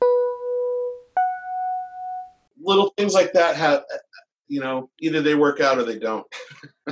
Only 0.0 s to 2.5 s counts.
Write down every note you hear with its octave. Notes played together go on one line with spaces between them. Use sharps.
B4
F#5